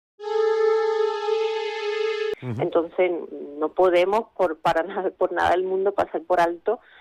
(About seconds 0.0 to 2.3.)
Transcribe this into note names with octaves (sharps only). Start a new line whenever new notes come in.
G#4 A4